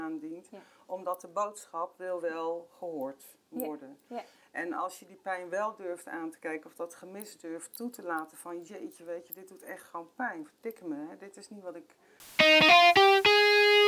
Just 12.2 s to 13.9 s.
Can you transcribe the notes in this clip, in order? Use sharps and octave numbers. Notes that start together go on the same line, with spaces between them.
D#4
D#4
F4
G4
G#4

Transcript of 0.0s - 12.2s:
aandient. Ja. Omdat de boodschap wil wel gehoord worden. Ja. En als je die pijn wel durft aan te kijken of dat gemis durft toe te laten van jeetje, weet je, dit doet echt gewoon pijn. Verdikke me, hè? dit is niet wat ik,